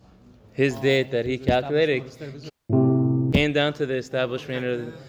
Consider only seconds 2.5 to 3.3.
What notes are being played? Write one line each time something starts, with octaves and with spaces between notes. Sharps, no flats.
A2 C3